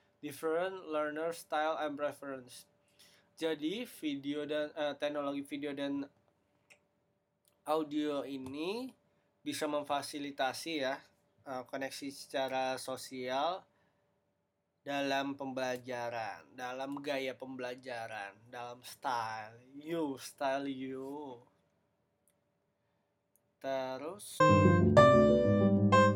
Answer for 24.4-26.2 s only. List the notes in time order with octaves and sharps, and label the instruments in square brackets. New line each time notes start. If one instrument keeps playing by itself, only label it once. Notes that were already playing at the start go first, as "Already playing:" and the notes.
Already playing: [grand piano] D#3 [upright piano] C5
[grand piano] G2
F3
D2
[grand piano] C3 [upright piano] D5
[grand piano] D2
B3
G#2
G3
G#2
[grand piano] G3 [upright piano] C5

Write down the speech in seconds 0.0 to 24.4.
different learner style and preference. Jadi video dan uh, teknologi video dan audio ini bisa memfasilitasi ya uh, koneksi secara sosial dalam pembelajaran, dalam gaya pembelajaran, dalam style you, style you. Terus